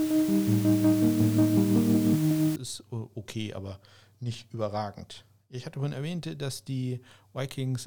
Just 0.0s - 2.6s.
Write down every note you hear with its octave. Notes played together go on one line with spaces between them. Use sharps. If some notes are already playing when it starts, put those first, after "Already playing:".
Already playing: D#4
D#4
G3
A2
D#4
D#4
A#3
A2
D#4
G3
A#3
D#4
D#3
D#4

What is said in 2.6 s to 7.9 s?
ist äh, okay, aber nicht überragend. Ich hatte vorhin erwähnt, dass die Vikings